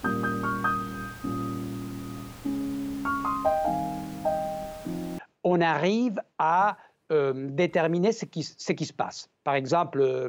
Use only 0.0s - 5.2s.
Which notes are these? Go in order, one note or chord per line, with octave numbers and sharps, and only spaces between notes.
A#2 G3 A#3 C#4 D#6 G6
D#6 G6
C#6 F6
D#6 G6
A#2 G3 C#4
C#3 G#3 C#4
C#6 F6
C6 D#6
D#5 G5
D#3 G3 C4 D#4 F5 G#5
D#5 G5
F3 C4 D#4